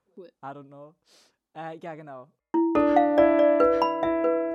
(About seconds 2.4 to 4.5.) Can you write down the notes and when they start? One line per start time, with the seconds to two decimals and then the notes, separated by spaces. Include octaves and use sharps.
2.54 E4
2.75 D4 A4
2.96 F5
3.18 E4 D5
3.39 D5
3.60 B4
3.82 B5
4.03 E4 E5
4.24 B4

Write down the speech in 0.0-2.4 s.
cool. I don't know. Äh, ja, genau.